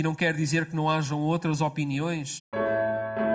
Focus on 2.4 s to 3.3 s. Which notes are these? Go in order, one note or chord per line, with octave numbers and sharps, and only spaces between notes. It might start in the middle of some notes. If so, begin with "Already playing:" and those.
A2 A3 C#5
A2 A3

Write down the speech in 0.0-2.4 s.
não quer dizer que não hajam outras opiniões,